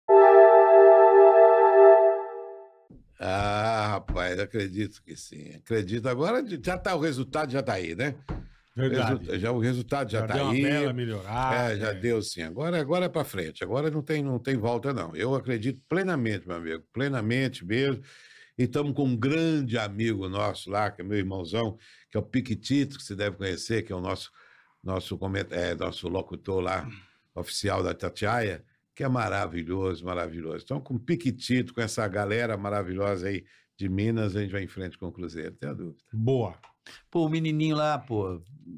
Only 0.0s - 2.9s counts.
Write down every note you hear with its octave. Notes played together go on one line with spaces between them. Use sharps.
G4 A#4 E5 G#5 A5